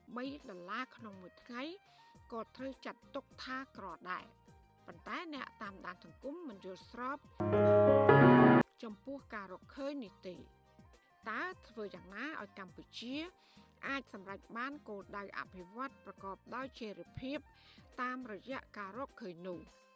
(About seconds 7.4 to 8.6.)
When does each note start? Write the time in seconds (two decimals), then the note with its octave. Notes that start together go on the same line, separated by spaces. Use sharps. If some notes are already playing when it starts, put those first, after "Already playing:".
Already playing: G#2 F3
7.53 G#3
7.87 C#4
8.09 C#3
8.21 B2 F3
8.38 A2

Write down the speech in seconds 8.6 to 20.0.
ចំពោះការរកឃើញនេះទេតើធ្វើយ៉ាងណាឲ្យកម្ពុជាអាចសម្រេចបានគោលដៅអភិវឌ្ឍប្រកបដោយចីរភាពតាមរយៈការរកឃើញនោះ